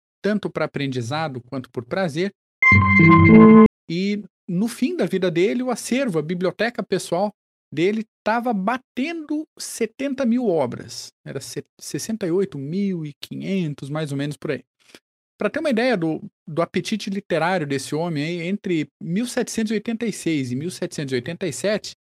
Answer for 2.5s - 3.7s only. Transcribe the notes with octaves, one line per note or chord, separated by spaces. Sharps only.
C6
G2
C6
E3
A3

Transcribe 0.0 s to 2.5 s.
tanto para aprendizado quanto por prazer,